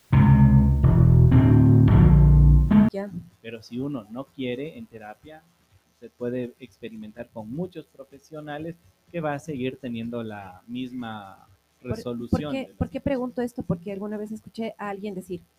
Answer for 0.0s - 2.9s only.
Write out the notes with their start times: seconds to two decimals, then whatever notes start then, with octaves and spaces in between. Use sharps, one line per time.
0.13 C#2 C3
0.83 E1
1.32 D1 D2 C4
1.92 A#1 D3 F3
2.71 G#3 A3